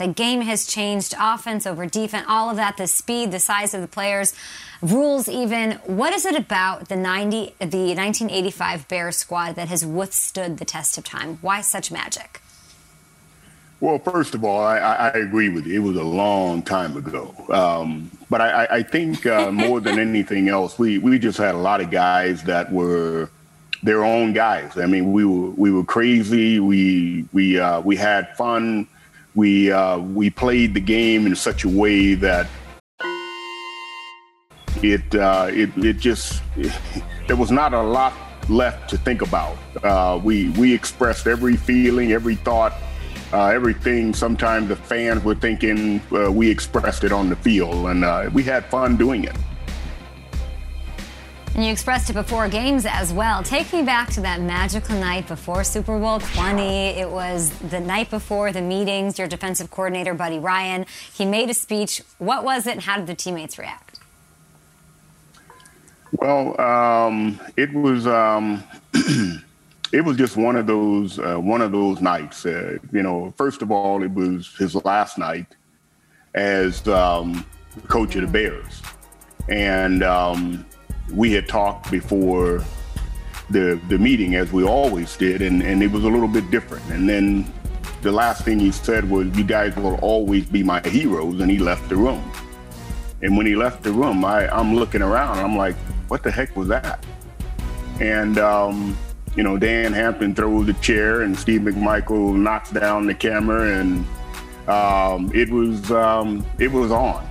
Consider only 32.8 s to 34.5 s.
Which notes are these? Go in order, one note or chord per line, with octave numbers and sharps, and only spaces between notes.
F4 C5 A#5 C6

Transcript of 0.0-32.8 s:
The game has changed offense over defense, all of that, the speed, the size of the players, rules even. What is it about the 90 the 1985 Bear squad that has withstood the test of time? Why such magic? Well, first of all, I, I agree with you. It was a long time ago. Um, but I, I think uh, more than anything else, we, we just had a lot of guys that were their own guys. I mean, we were we were crazy. We we uh, we had fun. We uh, we played the game in such a way that